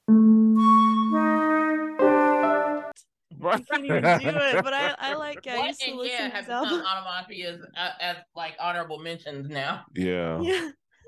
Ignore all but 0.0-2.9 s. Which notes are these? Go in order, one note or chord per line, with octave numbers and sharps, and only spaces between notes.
A3
C#6
D#4
D4 G4 C5
E5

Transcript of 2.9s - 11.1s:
Right. I can't even do it, but I I like I What used to and listen yeah to have his become album. onomatopoeias uh, as like honorable mentions now. Yeah,